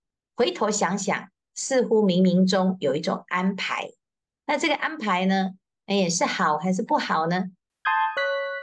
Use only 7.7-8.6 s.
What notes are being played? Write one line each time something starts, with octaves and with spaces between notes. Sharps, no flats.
A5 C6 D#6 G6 G#6
C#5 F#6 B6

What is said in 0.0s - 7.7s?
回头想想，似乎冥冥中有一种安排。那这个安排呢，哎，是好还是不好呢？